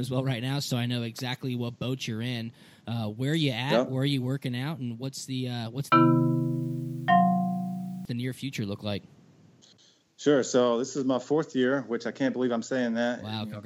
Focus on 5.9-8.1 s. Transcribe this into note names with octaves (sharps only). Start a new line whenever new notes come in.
C3 D#3 B3 E4
F#3 F5 C6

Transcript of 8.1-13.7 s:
the near future look like? Sure. So this is my fourth year, which I can't believe I'm saying that. Wow, congrats!